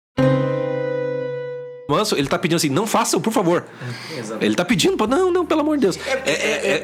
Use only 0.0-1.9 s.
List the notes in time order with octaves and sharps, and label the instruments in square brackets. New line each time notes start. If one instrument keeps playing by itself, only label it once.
[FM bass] C#3 [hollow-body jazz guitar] C4 D#4 [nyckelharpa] B4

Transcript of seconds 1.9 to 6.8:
manso, ele está pedindo assim, não façam, por favor. Exato. Ele está pedindo, não, não, pelo amor de Deus. É, é, é,